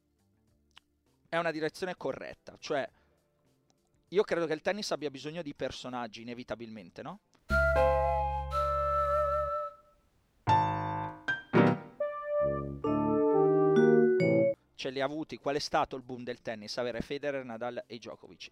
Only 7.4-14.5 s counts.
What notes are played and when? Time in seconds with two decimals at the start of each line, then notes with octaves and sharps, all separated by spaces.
7.50 C#2 E5 F6
7.76 C5 G#5
8.52 D5 E6
10.47 G#1 A5
11.28 G6
11.53 A#2 D#3 F#3 G3 A#3 B3
12.00 D5
12.42 C#2
12.84 D2 A2 D4 A4 D#5
13.33 D#3 G4
13.76 A#3 F#4
14.20 A2 C3 E3 C#5